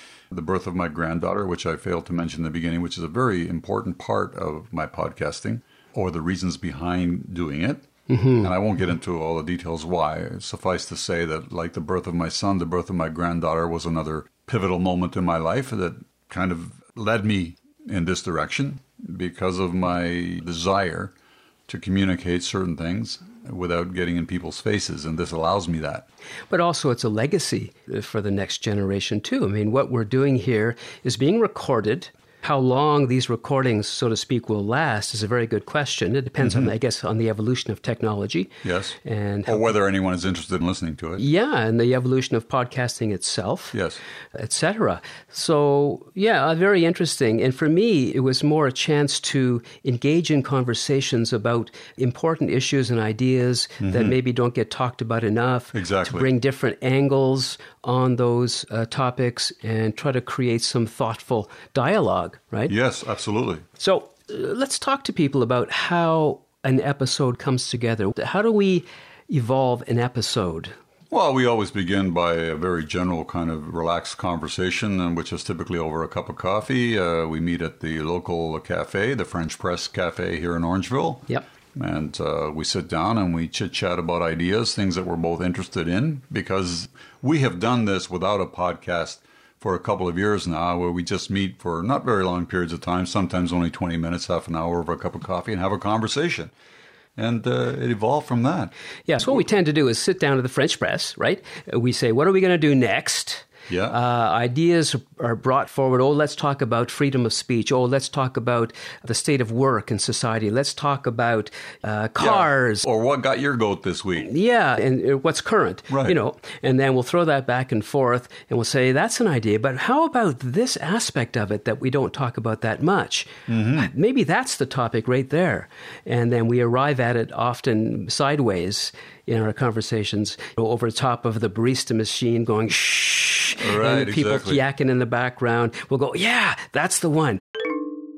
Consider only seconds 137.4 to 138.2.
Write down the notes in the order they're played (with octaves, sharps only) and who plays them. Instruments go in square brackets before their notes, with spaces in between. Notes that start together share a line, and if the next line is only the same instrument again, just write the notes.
[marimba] A4
B4
D#4
D4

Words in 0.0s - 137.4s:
the birth of my granddaughter, which I failed to mention in the beginning, which is a very important part of my podcasting or the reasons behind doing it. Mm-hmm. And I won't get into all the details why. Suffice to say that, like the birth of my son, the birth of my granddaughter was another pivotal moment in my life that kind of led me in this direction because of my desire to communicate certain things without getting in people's faces. And this allows me that. But also, it's a legacy for the next generation, too. I mean, what we're doing here is being recorded. How long these recordings, so to speak, will last is a very good question. It depends on, I guess, on the evolution of technology. Yes. And Or whether anyone is interested in listening to it. yeah, and the evolution of podcasting itself. Yes. etc. So, yeah, uh, very interesting. And for me, it was more a chance to engage in conversations about important issues and ideas that maybe don't get talked about enough. Mm-hmm. Exactly. To bring different angles on those uh, topics and try to create some thoughtful dialogue, right? Yes, absolutely. So uh, let's talk to people about how an episode comes together. How do we evolve an episode? Well, we always begin by a very general kind of relaxed conversation, which is typically over a cup of coffee. Uh, we meet at the local cafe, the French Press Cafe here in Orangeville. Yep. And uh, we sit down and we chit chat about ideas, things that we're both interested in, because we have done this without a podcast for a couple of years now, where we just meet for not very long periods of time, sometimes only 20 minutes, half an hour over a cup of coffee, and have a conversation. And uh, it evolved from that. Yeah, so what we tend to do is sit down to the French press, right? We say, what are we going to do next? Yeah. Uh, ideas are brought forward. Oh, let's talk about freedom of speech. Oh, let's talk about the state of work in society. Let's talk about uh, cars. Or what got your goat this week? Yeah, and uh, what's current, Right. you know, and then we'll throw that back and forth, and we'll say that's an idea. But how about this aspect of it that we don't talk about that much? Mm-hmm. Maybe that's the topic right there, and then we arrive at it often sideways in our conversations, over the top of the barista machine, going shh, Right, and people exactly. yakking in the background. We'll go, yeah, that's the one.